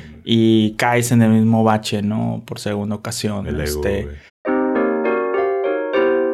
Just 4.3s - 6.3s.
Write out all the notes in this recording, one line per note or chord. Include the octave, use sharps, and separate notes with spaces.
C4 D#4 G4 C5 D#5
A#3 D#4 G4 A#4 C#5
C#4 F#4 A#4 D5
G4 C5 F5
D#4 F#4 A#4 C#5
B3 E4 G4 C5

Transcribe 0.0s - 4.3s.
y caes en el mismo bache, ¿no? Por segunda ocasión. El este.